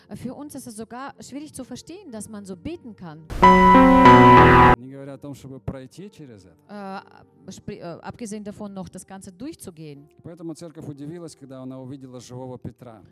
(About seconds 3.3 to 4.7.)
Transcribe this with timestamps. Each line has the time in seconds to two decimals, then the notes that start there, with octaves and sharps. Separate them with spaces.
3.42 F#3 B5
3.74 C4
4.05 B2 B5
4.37 E2